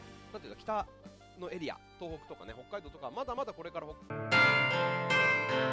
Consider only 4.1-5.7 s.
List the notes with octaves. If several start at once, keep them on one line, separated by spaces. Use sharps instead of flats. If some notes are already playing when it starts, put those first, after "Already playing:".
Already playing: A2 D3 A3
C3 G3 D4 F5
F3 C4
A2 G3 D4 C5
C3 A3 C4